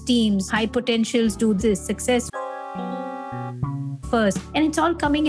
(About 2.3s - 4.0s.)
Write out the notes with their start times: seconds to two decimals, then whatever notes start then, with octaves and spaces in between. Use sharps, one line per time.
2.33 C#4 G4 C5 D#5 G#6
2.75 F#3 B3
2.92 C4
3.32 B2
3.62 C#3 C#4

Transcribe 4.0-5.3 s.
first. And it's all coming